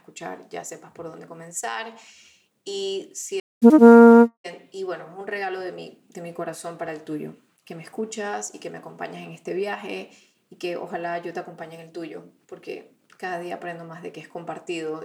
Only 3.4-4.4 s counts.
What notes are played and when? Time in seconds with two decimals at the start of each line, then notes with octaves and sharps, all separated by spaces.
3.62 A#3
3.71 D#4
3.80 A#3